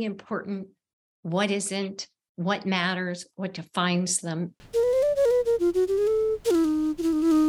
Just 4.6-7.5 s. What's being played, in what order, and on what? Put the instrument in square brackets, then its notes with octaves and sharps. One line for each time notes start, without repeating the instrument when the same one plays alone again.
[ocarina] A#4
B4
C5
D5
C#5
A#4
B4
A#4
F4
F#4
G4
G#4
A4
A#4
F4
E4
D#4
F4
E4
D#4
E4
D#4